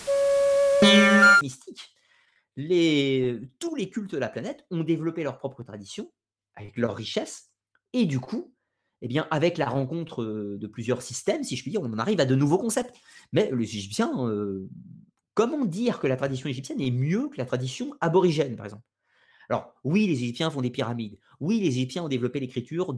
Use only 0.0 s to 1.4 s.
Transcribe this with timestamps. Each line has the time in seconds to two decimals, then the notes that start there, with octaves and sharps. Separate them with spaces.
0.07 C#5
0.82 G3 G#3
1.22 F6